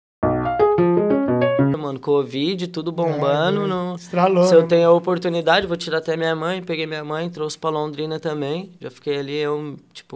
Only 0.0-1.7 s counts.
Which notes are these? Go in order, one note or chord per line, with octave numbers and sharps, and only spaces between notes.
B1
F5
G#4
F3
G#3
C#4
B2
C#5
C#3